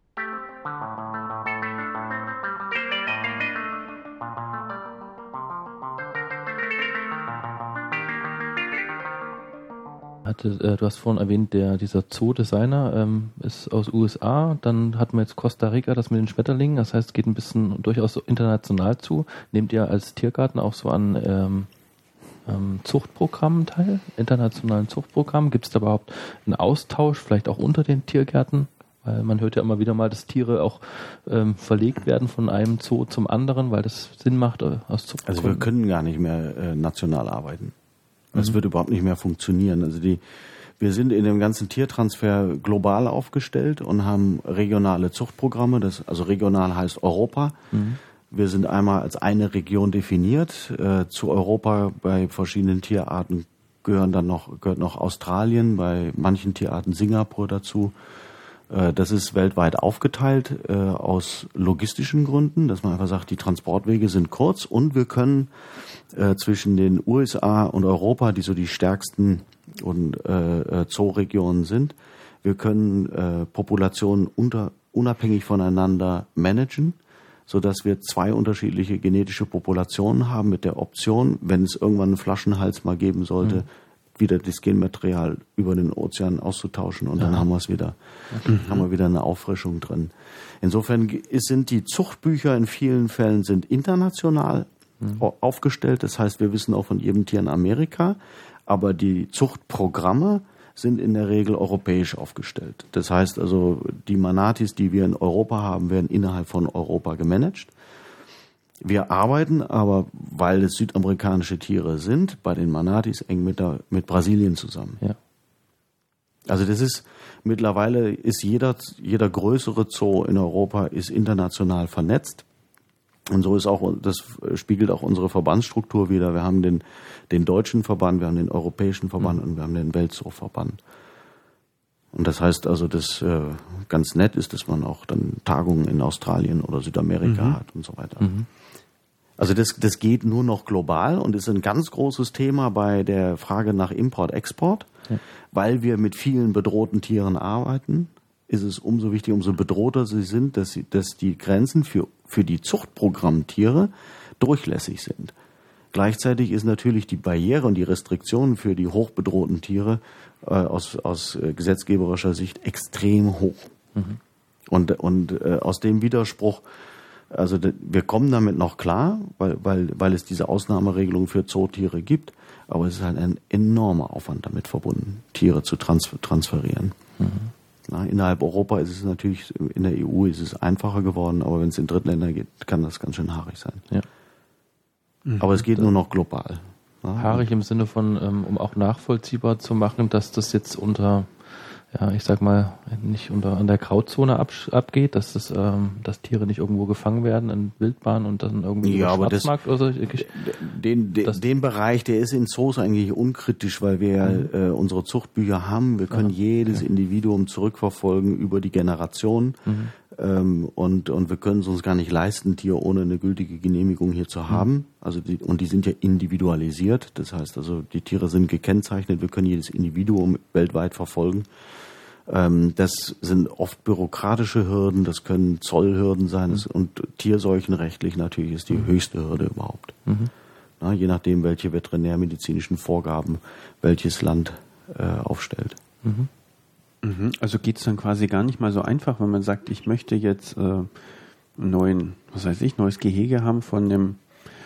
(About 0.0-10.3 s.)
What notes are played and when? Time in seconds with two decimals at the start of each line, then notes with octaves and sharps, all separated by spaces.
0.17 A3 G4
0.33 C4
0.49 C4
0.65 D3
0.81 A2
0.98 A2
1.14 A3
1.30 A2
1.46 A2 A4
1.62 A3
1.78 D4
1.95 A2
2.11 C4
2.27 C4
2.43 G3
2.60 G3
2.71 A#4
2.75 A#3 C5
2.91 G3 D5
3.07 A2 D#5
3.24 A#3 F5
3.40 D4 D#5
3.56 A3
3.72 D4
3.88 D4
4.05 D4
4.21 A#2
4.37 A#2
4.53 A3
4.69 G3 D5
4.86 A#3
5.01 G3
5.18 A#3
5.34 C3
5.50 F3
5.66 A#3
5.82 C3
5.98 D3 C5
6.15 D3 A#4
6.30 D3 C5
6.47 A3 C5
6.58 A3 A#4
6.71 A4
6.79 C4 A#4
6.95 A3
7.11 D#3
7.28 A#2
7.44 A#2
7.60 A#2
7.75 D4
7.92 D#3 G4
8.09 A#3
8.24 D#3
8.40 A#3
8.57 D4 F4
8.72 D4 A4
8.78 G4
8.89 D#3
9.00 C5
9.05 D#3
9.22 A#3
9.37 D4
9.53 D4
9.70 A#3
9.86 D3
10.02 D3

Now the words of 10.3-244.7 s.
hatte, äh, du hast vorhin erwähnt, der dieser Zoo-Designer ähm, ist aus USA. Dann hatten wir jetzt Costa Rica, das mit den Schmetterlingen. Das heißt, es geht ein bisschen durchaus so international zu. Nehmt ihr als Tiergarten auch so an ähm, ähm, Zuchtprogrammen teil, internationalen Zuchtprogrammen? Gibt es da überhaupt einen Austausch, vielleicht auch unter den Tiergärten? Weil man hört ja immer wieder mal, dass Tiere auch ähm, verlegt werden von einem Zoo zum anderen, weil das Sinn macht äh, aus Zuchtgründen. Also wir können gar nicht mehr äh, national arbeiten. Es Mhm. wird überhaupt nicht mehr funktionieren. Also die, wir sind in dem ganzen Tiertransfer global aufgestellt und haben regionale Zuchtprogramme. Das, also regional heißt Europa. Mhm. Wir sind einmal als eine Region definiert. Äh, zu Europa bei verschiedenen Tierarten gehören dann noch, gehört noch Australien, bei manchen Tierarten Singapur dazu. Äh, Das ist weltweit aufgeteilt äh, aus logistischen Gründen, dass man einfach sagt, die Transportwege sind kurz und wir können äh, zwischen den USA und Europa, die so die stärksten und äh, äh, Zooregionen sind, wir können Populationen unter, unabhängig voneinander managen, so dass wir zwei unterschiedliche genetische Populationen haben mit der Option, wenn es irgendwann einen Flaschenhals mal geben sollte, wieder das Genmaterial über den Ozean auszutauschen und dann haben wir es wieder, haben wir wieder eine Auffrischung drin. Insofern sind die Zuchtbücher in vielen Fällen sind international au- aufgestellt. Das heißt, wir wissen auch von jedem Tier in Amerika, aber die Zuchtprogramme sind in der Regel europäisch aufgestellt. Das heißt also, die Manatis, die wir in Europa haben, werden innerhalb von Europa gemanagt. Wir arbeiten aber, weil es südamerikanische Tiere sind, bei den Manatis eng mit, der, mit Brasilien zusammen. Ja. Also das ist mittlerweile ist jeder jeder größere Zoo in Europa ist international vernetzt. Und so ist auch, das spiegelt auch unsere Verbandsstruktur wieder. Wir haben den, den deutschen Verband, wir haben den europäischen Verband mhm. und wir haben den Weltzoo-Verband. Und das heißt also, dass äh, ganz nett ist, dass man auch dann Tagungen in Australien oder Südamerika mhm. hat und so weiter. Mhm. Also das, das geht nur noch global und ist ein ganz großes Thema bei der Frage nach Import-Export, ja. weil wir mit vielen bedrohten Tieren arbeiten ist es umso wichtiger, umso bedrohter sie sind, dass, sie, dass die Grenzen für, für die Zuchtprogrammtiere durchlässig sind. Gleichzeitig ist natürlich die Barriere und die Restriktionen für die hochbedrohten Tiere äh, aus, aus äh, gesetzgeberischer Sicht extrem hoch. Mhm. Und, und äh, aus dem Widerspruch, also wir kommen damit noch klar, weil, weil, weil es diese Ausnahmeregelung für Zootiere gibt, aber es ist halt ein enormer Aufwand damit verbunden, Tiere zu transfer transferieren. Mhm. Na, innerhalb Europa ist es natürlich, in der EU ist es einfacher geworden, aber wenn es in Drittländer geht, kann das ganz schön haarig sein. Ja. Aber es geht nur noch global. Ja. Haarig im Sinne von, ähm, um auch nachvollziehbar zu machen, dass das jetzt unter ja, ich sag mal, nicht unter an der Grauzone ab, abgeht, dass das, ähm, dass Tiere nicht irgendwo gefangen werden in Wildbahn und dann irgendwie ja, aber das, oder so. Den, den, den Bereich, der ist in Zoos eigentlich unkritisch, weil wir mhm. äh, unsere Zuchtbücher haben. Wir können ja, jedes okay. Individuum zurückverfolgen über die Generation. Mhm. Ähm, und, und wir können es uns gar nicht leisten, Tier ohne eine gültige Genehmigung hier zu mhm. haben. Mhm. Also die, und die sind ja individualisiert. Das heißt also, die Tiere sind gekennzeichnet. Wir können jedes Individuum weltweit verfolgen. Ähm, das sind oft bürokratische Hürden, das können Zollhürden sein mhm. und tierseuchenrechtlich natürlich ist die mhm. höchste Hürde überhaupt. Mhm. Na, je nachdem, welche veterinärmedizinischen Vorgaben welches Land äh, aufstellt. Mhm. Mhm. Also geht es dann quasi gar nicht mal so einfach, wenn man sagt, ich möchte jetzt äh, einen neuen, was weiß ich, neues Gehege haben von dem